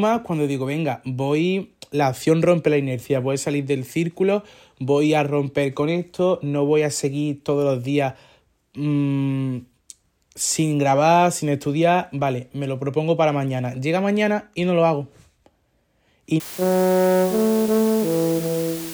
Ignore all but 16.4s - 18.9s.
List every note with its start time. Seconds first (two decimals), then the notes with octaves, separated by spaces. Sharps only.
16.59 F#3
17.32 A3
17.68 A3
18.04 E3
18.40 E3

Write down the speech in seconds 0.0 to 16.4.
más cuando digo, venga, voy, la acción rompe la inercia, voy a salir del círculo, voy a romper con esto, no voy a seguir todos los días mmm, sin grabar, sin estudiar, vale, me lo propongo para mañana. Llega mañana y no lo hago. Y